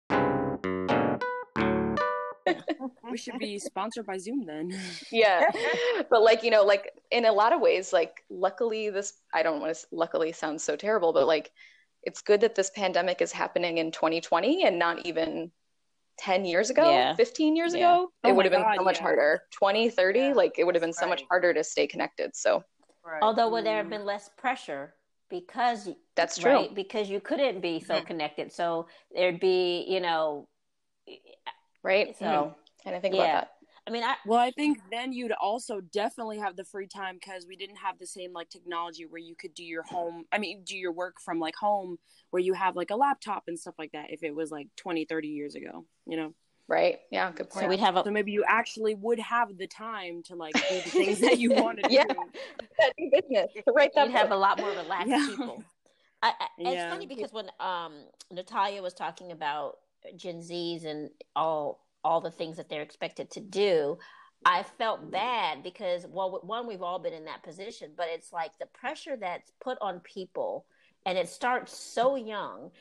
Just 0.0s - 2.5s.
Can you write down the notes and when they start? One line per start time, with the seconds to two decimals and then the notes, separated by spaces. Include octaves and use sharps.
0.10 C2 G2 C#3 G#3 C4 B4
0.64 F#2
0.89 G#2 B2 D3 A#3 C#4
1.21 B4
1.56 D2 A2 F#3
1.97 B4 D5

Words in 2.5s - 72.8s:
we should be sponsored by Zoom then. yeah. But like, you know, like in a lot of ways, like luckily this I don't want to luckily sounds so terrible, but like it's good that this pandemic is happening in 2020 and not even 10 years ago, yeah. 15 years yeah. ago. Oh it would have been so much yeah. harder. 20, 30, like it would have been so right. much harder to stay connected. So Right. Although would there have mm-hmm. been less pressure because that's true right? because you couldn't be so mm-hmm. connected. So there'd be, you know, right. So mm-hmm. and I think yeah. about that. I mean, I well, I think then you'd also definitely have the free time because we didn't have the same like technology where you could do your home. I mean, do your work from like home where you have like a laptop and stuff like that. If it was like 20, 30 years ago, you know. Right. Yeah. Good point. so we'd have a So maybe you actually would have the time to like do the things that you wanted to Yeah. do. that business. To write that you'd have a lot more relaxed Yeah. people. I, I, It's funny because when um, Natalia was talking about Gen Zs and all all the things that they're expected to do, I felt bad because well, one we've all been in that position, but it's like the pressure that's put on people, and it starts so young.